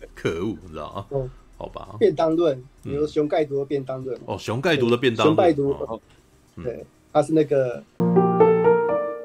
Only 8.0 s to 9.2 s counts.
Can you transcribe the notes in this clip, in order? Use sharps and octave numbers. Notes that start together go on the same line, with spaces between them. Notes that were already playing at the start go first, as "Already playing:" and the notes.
Already playing: A#2 F3 A#3
G4
A4
A#4
D5